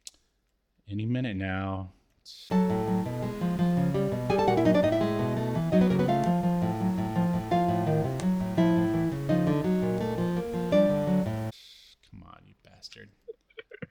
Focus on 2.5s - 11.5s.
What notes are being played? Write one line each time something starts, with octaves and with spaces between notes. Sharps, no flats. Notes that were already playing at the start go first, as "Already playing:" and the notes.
F#3 A4 A5
A2
F#3
B2
G#3
F3
F3
C#3
G3
B2
G3 G#4 G#5
A4 A5
A#2 F#4 F#5
E4 E5
F#3 D#4 D#5
D4 D5
A2 D#4 D#5
E4 E5
G#3
B2
A3
E3
F#3 D#4 D#5
B3 B4
C#3 A#3 A#4
B3 B4
A3 F4 F5
F3
F3
A2
F#3
A2
F3
A2
F3 F4 F5
A2
D#3
C3
F#3
A2
F3 E4 E5
A2
E3
C#3
F3 D#4 D#5
D3
F#3
A#2
A3
F3
A#3
F3
G3 D4 D5
D3
F#3
A2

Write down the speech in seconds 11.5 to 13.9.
Come on, you bastard.